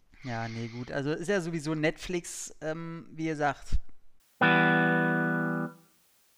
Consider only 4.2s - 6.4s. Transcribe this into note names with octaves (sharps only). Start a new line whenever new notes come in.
E3 G3 B3